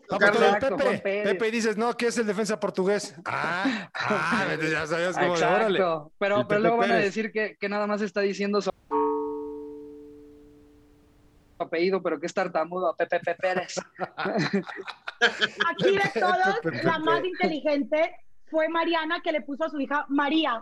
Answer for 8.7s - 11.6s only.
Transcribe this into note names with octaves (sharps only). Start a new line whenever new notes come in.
D4 A4 A5 A#5 C#6 D#6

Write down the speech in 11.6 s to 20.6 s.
apellido, pero que es tartamudo a Pepe Pepe Pérez. Aquí de todos, Pepe, la más inteligente fue Mariana que le puso a su hija María.